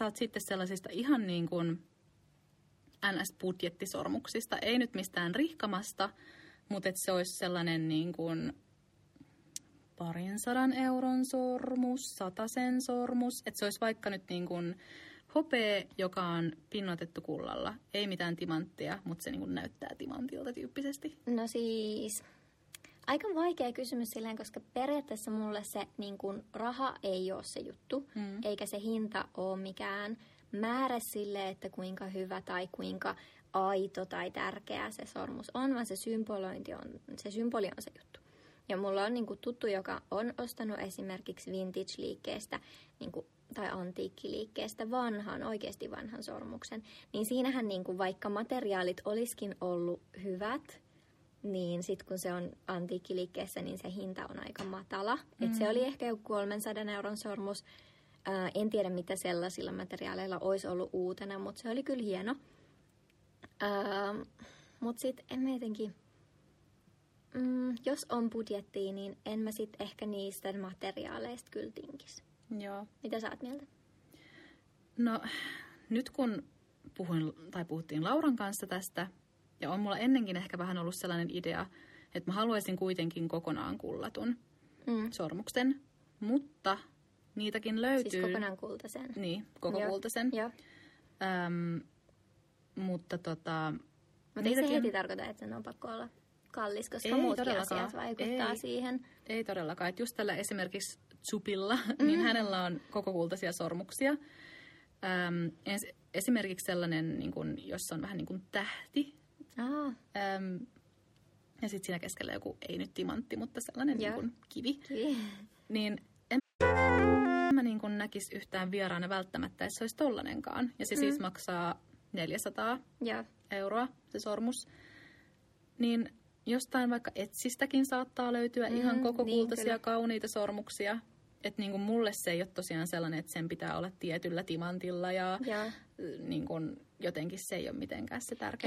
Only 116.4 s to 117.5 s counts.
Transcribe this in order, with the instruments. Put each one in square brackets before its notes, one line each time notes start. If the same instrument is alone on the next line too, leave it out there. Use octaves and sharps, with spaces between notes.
[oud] F2 [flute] B4
[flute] C5
B4
G4
G#4
F4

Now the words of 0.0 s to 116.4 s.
oot sitten sellaisista ihan niin kuin NS-budjettisormuksista? Ei nyt mistään rihkamasta, mutta se olisi sellainen niin kuin parin sadan euron sormus, sen sormus, että se olisi vaikka nyt niin kuin hopea, joka on pinnotettu kullalla. Ei mitään timanttia, mutta se niin kuin näyttää timantilta tyyppisesti. No siis, aika vaikea kysymys silleen, koska periaatteessa mulle se niin kuin, raha ei ole se juttu, mm. eikä se hinta ole mikään määrä sille, että kuinka hyvä tai kuinka aito tai tärkeä se sormus on, vaan se symbolointi on, se symboli on se juttu. Ja mulla on niin kuin, tuttu, joka on ostanut esimerkiksi vintage-liikkeestä niin kuin, tai antiikkiliikkeestä vanhan, oikeasti vanhan sormuksen, niin siinähän niin kuin, vaikka materiaalit olisikin ollut hyvät, niin sitten kun se on antiikkiliikkeessä, niin se hinta on aika matala. Mm. Et se mm. oli ehkä joku 300 euron sormus. Ää, en tiedä, mitä sellaisilla materiaaleilla olisi ollut uutena, mutta se oli kyllä hieno. mutta sitten en mä jotenkin... Mm, jos on budjettia, niin en mä sitten ehkä niistä materiaaleista kyllä tinkisi. Joo. Mitä sä oot mieltä? No, nyt kun puhuin, tai puhuttiin Lauran kanssa tästä, ja on mulla ennenkin ehkä vähän ollut sellainen idea, että mä haluaisin kuitenkin kokonaan kullatun mm. sormuksen, mutta niitäkin löytyy. Siis kokonaan kultaisen. Niin, koko Joo. kultaisen. Joo. Öm, mutta tota... Mutta niitäkin... ei se heti tarkoita, että sen on pakko olla kallis, koska ei muutkin asiat vaikuttaa ei, siihen. Ei todellakaan. Että just tällä esimerkiksi Tsupilla, mm. niin hänellä on koko kultaisia sormuksia. Öm, esimerkiksi sellainen, niin kun, jossa on vähän niin kuin tähti, Ah. Öm, ja sitten siinä keskellä joku, ei nyt timantti, mutta sellainen niin kuin kivi. kivi. Niin en